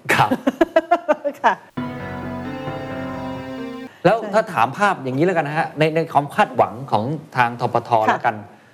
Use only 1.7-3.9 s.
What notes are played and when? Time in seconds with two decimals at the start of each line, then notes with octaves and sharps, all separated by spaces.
1.77 F#1 B3
2.00 F#2
2.22 F#1
2.45 D3 C4
2.67 F#1
2.90 F#2
3.13 C#2
3.35 C3
3.58 A#3